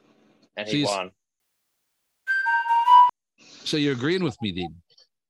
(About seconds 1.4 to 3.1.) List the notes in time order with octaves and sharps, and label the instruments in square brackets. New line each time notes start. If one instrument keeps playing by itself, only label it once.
[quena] G6
A#5
A#5
B5